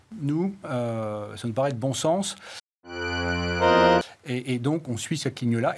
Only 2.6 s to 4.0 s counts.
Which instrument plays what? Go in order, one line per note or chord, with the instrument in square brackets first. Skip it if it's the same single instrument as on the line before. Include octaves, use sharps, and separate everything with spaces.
[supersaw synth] F2 F#6 D7
[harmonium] E2 F4 D#5 [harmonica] A#4 C5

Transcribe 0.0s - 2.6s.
nous, euh, ça nous paraît de bon sens.